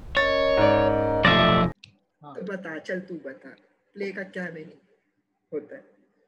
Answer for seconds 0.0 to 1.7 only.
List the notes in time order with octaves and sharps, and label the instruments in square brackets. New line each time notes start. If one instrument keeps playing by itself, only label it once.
[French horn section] C#4 A#4 D#5 [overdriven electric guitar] C#5 [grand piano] A6
[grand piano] G#2 D5
[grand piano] F1 A#6 [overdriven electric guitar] B1 F3 [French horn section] A3 [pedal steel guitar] D5 E5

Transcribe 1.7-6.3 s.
हाँ। तो बता चल तू बता प्ले का क्या मीनिंग होता है?